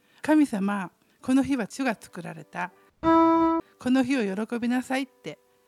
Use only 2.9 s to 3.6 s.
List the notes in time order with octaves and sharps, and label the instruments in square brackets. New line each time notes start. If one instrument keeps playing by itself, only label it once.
[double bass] E4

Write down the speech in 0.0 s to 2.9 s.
神様この日は主が作られた